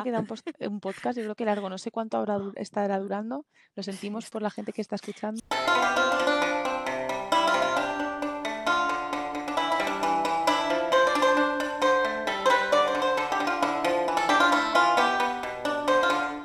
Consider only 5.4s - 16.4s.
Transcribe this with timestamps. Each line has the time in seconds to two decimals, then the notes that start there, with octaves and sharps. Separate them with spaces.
5.51 C3 A4
5.68 F4
5.75 B3
5.82 G4
5.96 C4 F4
6.12 D4
6.19 F3
6.27 D4
6.42 F3
6.65 C4
6.86 C3
7.09 G3
7.32 G3 E4
7.47 F4
7.54 C3
7.62 F4
7.76 D4 G4
8.00 D4
8.22 D4
8.45 A3
8.66 D3 F4
8.89 D3
9.13 D3
9.35 D3
9.48 D4
9.57 E3 E4
9.72 E4
9.80 G3
9.87 D4
10.03 E3
10.25 E3
10.47 D4 E4
10.70 F3
10.92 F3 C5
11.07 D5
11.15 D4
11.22 C5
11.37 D4
11.60 D4
11.82 D3 C5
12.05 A3
12.27 G3 A4
12.46 C5
12.50 G3 B4
12.72 D3 D5
12.88 C5
12.95 D3
13.02 C5
13.17 D3 A4
13.32 G4
13.40 D3
13.47 F4
13.62 D3 E4
13.84 F3
14.08 E3
14.17 A4
14.29 D4 G4
14.40 F4
14.52 A3 E4
14.75 E3 F4
14.97 B3 G4
15.20 B3
15.43 B2
15.65 D4
15.88 D3 C5
16.03 F4
16.10 D3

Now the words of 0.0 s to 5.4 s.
dada. quedado un, podcast, yo creo que largo, no sé cuánto du- estará durando, lo sentimos por la gente que está escuchando.